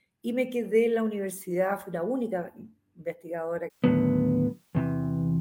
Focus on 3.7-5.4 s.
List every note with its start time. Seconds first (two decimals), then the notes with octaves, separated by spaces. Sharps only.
3.84 D#2 A2 D3 F#3 B3
4.75 E2 C3 E3